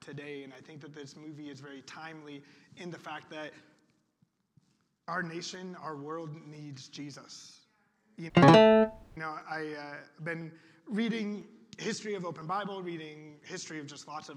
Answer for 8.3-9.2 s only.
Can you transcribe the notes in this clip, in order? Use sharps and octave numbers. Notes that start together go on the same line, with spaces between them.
F3
C#3
E3
A3